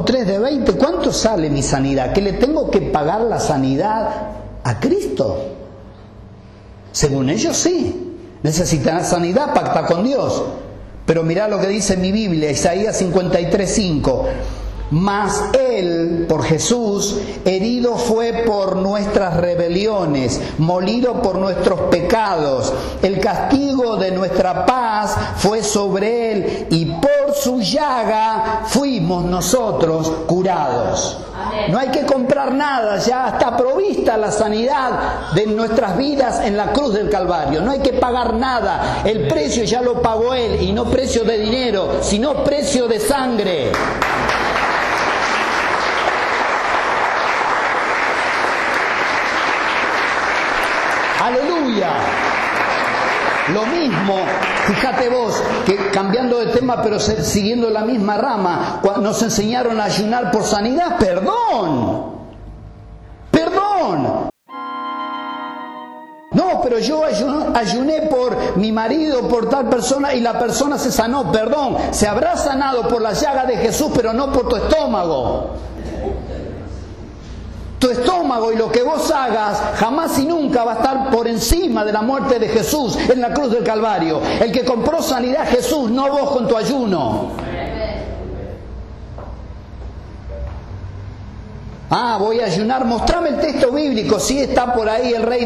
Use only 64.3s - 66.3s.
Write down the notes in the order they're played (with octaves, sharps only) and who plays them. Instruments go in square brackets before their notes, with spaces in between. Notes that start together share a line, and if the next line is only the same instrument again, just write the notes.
[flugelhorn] B3 [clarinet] C#4 [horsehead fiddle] D#4 A#5 [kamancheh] C6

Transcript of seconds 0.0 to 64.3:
tres de 20. ¿Cuánto sale mi sanidad? ¿Que le tengo que pagar la sanidad a Cristo? Según ellos sí. Necesitan sanidad, pacta con Dios. Pero mirá lo que dice mi Biblia, Isaías 53.5 mas Él, por Jesús, herido fue por nuestras rebeliones, molido por nuestros pecados. El castigo de nuestra paz fue sobre Él y por su llaga fuimos nosotros curados. No hay que comprar nada, ya está provista la sanidad de nuestras vidas en la cruz del Calvario. No hay que pagar nada. El precio ya lo pagó Él y no precio de dinero, sino precio de sangre. Lo mismo, fíjate vos, que cambiando de tema pero siguiendo la misma rama, nos enseñaron a ayunar por sanidad, perdón. Perdón,